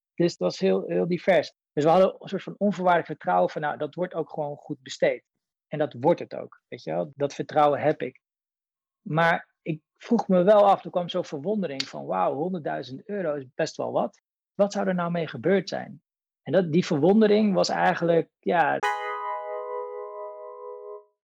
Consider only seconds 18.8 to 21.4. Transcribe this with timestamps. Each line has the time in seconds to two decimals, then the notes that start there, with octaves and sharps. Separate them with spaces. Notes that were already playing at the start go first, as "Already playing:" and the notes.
18.83 G#4 B4 D#5 B5 C6